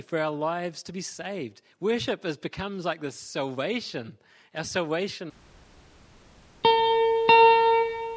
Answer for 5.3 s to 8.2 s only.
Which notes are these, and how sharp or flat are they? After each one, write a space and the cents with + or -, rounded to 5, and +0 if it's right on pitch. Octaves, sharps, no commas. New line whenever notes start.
A#4 -45
A#4 -35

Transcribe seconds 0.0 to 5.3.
for our lives to be saved. Worship is, becomes like this salvation, our salvation